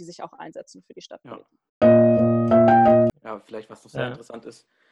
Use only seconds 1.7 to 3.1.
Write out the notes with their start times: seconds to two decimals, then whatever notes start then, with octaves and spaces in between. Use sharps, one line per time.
1.82 A#2 D#5
2.17 A#2
2.51 A#2 E5
2.68 G5
2.85 A#2 D#5